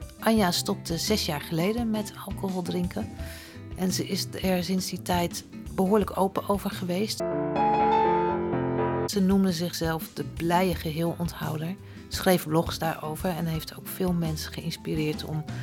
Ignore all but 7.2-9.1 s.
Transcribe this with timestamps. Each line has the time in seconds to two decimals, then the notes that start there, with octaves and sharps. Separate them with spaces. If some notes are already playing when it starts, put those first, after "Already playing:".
Already playing: D2 F3 E5
7.31 D3
7.56 D2 G#5
7.74 G#5
7.79 D2
7.92 A5
8.04 F3
8.28 F1
8.52 C3
8.78 F2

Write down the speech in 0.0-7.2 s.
Anja stopte zes jaar geleden met alcohol drinken en ze is er sinds die tijd behoorlijk open over geweest.